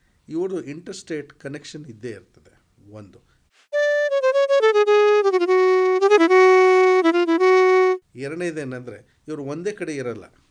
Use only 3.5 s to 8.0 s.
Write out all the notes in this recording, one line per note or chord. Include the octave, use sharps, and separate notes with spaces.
D5
C#5
C5
C#5
C#5
A4
G#4
G#4
G4
F#4
F4
F#4
G4
G#4
E4
F#4
E4
F4
E4
F#4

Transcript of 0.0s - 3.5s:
ಇವರು ಇಂಟರ್ಸ್ಟೇಟ್ ಕನೆಕ್ಷನ್ ಇದ್ದೇ ಇರ್ತದೆ, ಒಂದು.